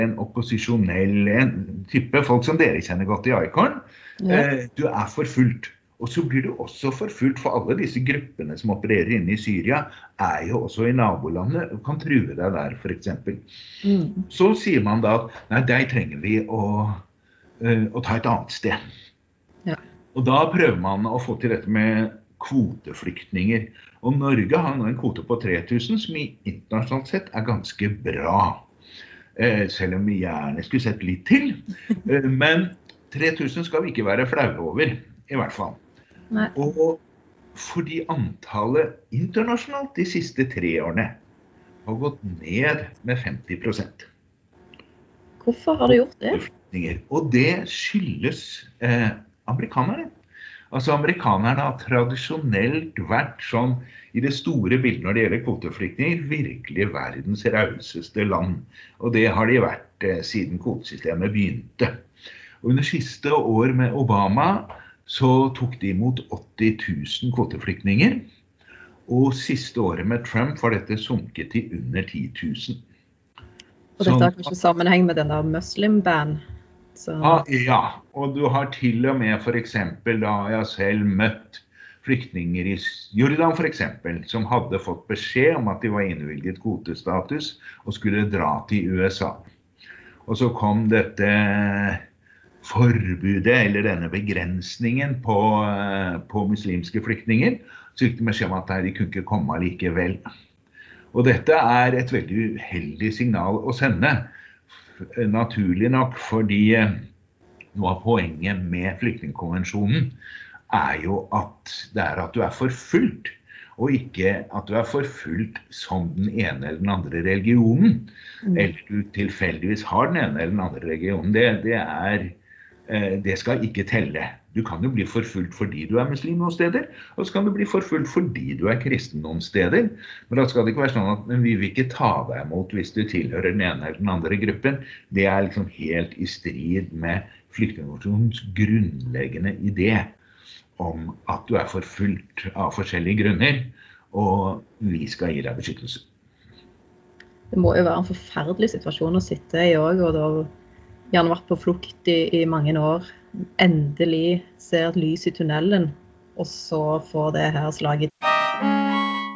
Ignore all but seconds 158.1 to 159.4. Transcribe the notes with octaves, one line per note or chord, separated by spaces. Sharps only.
D#5 E5 G5 A#5 D6 D#6
G#3 C#4
B5 C#6